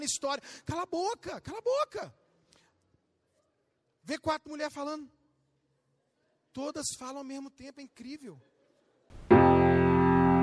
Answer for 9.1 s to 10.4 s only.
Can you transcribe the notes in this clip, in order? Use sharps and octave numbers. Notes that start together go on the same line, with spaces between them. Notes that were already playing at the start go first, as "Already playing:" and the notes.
F2 C3 F3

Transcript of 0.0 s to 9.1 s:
história. Cala a boca, cala a boca. Vê quatro mulheres falando. Todas falam ao mesmo tempo, é incrível.